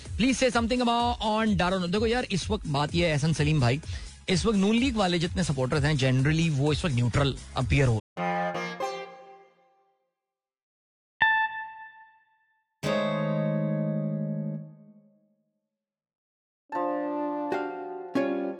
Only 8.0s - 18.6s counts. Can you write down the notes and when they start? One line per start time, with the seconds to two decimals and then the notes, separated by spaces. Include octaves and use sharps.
8.17 F2 F3
8.54 F3 A#3
8.80 G4 C5
11.22 A5
12.83 D#3 G#3 A3 D#4 C5 C#5
16.72 F3 D4 A5
17.52 F#4 G4 F5
18.15 G3 C#4 F4 C#5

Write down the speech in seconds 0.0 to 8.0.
Please say something about on डारो देखो यार, इस वक्त बात यह है एहसन सलीम भाई. इस वक्त नून लीग वाले जितने सपोर्टर्स हैं जनरली वो इस वक्त न्यूट्रल अपियर हो